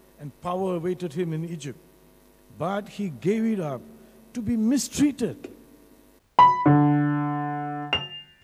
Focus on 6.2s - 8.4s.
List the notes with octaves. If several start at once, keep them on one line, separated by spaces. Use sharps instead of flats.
B5
D3
F7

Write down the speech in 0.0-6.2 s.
and power awaited him in Egypt. But he gave it up to be mistreated,